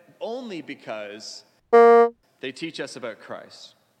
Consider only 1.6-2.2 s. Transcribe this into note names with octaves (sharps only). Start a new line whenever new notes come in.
A#3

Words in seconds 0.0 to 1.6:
only because